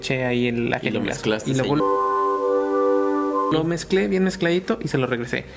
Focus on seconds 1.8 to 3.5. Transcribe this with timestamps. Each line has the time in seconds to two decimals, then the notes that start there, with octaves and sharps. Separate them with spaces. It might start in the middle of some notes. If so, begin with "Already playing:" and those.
Already playing: D4 G4 B4 C6
2.39 D4 G4 B4 D6
3.32 D4 G4 B4 C6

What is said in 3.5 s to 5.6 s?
lo mezclé bien mezcladito y se lo regresé.